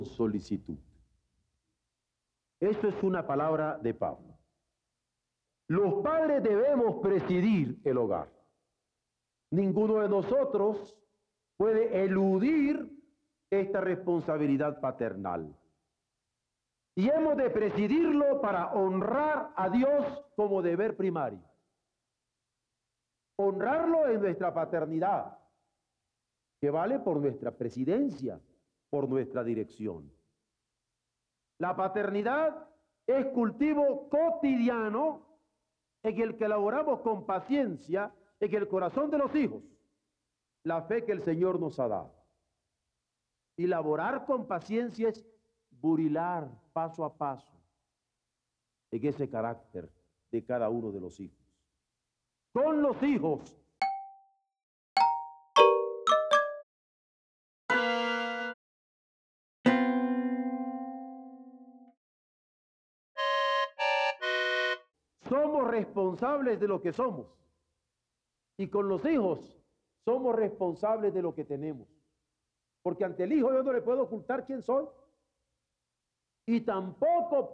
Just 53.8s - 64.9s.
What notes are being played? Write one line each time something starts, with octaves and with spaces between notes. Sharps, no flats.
G5
G5 A#5
G4 A#4 B4 D5 A#5 C#6
D#5 D6 E6
D5 D6 G#6
A#3 B4 F5
B3 C4 F4
C#5 D#5 C6
C#5 D5 G5 A5 A#5
F#4 B4 D#5 C6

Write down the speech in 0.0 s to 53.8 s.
solicitud. Esto es una palabra de Pablo. Los padres debemos presidir el hogar. Ninguno de nosotros puede eludir esta responsabilidad paternal. Y hemos de presidirlo para honrar a Dios como deber primario. Honrarlo en nuestra paternidad, que vale por nuestra presidencia, por nuestra dirección. La paternidad es cultivo cotidiano en el que elaboramos con paciencia en el corazón de los hijos la fe que el Señor nos ha dado. Y laborar con paciencia es burilar paso a paso en ese carácter de cada uno de los hijos. Con los hijos